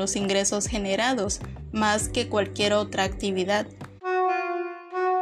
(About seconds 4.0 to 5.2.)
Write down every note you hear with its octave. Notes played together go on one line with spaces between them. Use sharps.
F#4
F4
F#4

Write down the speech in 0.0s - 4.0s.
los ingresos generados, más que cualquier otra actividad.